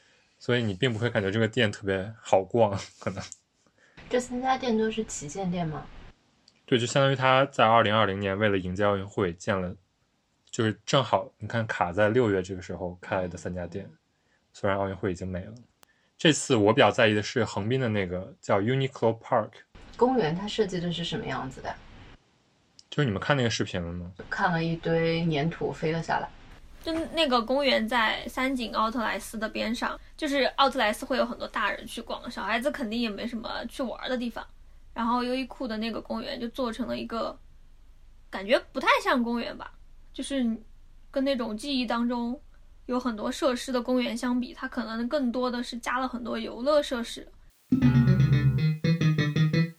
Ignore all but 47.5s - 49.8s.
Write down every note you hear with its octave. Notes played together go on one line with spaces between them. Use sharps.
C4
C#2 C3 B3
A#3
F#3
D#3
D3
D#3
E3
D#3
D3
D#3
E3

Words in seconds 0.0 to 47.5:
所以你并不会感觉这个店特别好逛，可能这三家店都是旗舰店吗？对，就相当于他在二零二零年为了迎接奥运会建了，就是正好你看卡在六月这个时候开的三家店，虽然奥运会已经没了。这次我比较在意的是横滨的那个叫 Uniqlo Park，公园它设计的是什么样子的？就是你们看那个视频了吗？看了一堆粘土飞了下来。就那个公园在三井奥特莱斯的边上，就是奥特莱斯会有很多大人去逛，小孩子肯定也没什么去玩的地方。然后优衣库的那个公园就做成了一个，感觉不太像公园吧，就是跟那种记忆当中有很多设施的公园相比，它可能更多的是加了很多游乐设施，